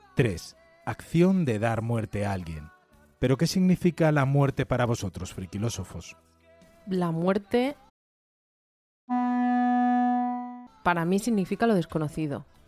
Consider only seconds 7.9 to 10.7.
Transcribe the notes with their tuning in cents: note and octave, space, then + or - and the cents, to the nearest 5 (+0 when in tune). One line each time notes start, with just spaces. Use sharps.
B3 -5